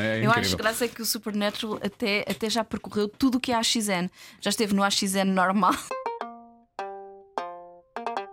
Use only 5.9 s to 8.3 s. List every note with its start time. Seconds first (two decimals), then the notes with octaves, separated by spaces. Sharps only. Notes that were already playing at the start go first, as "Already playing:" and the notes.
5.91 C5
6.06 A#4
6.21 A#3
6.79 G3
7.38 F3
7.96 A#3
8.06 A#3
8.17 G3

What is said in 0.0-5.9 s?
É eu incrível. acho graça é que o Supernatural até, até já percorreu tudo o que é AXN. Já esteve no AXN normal,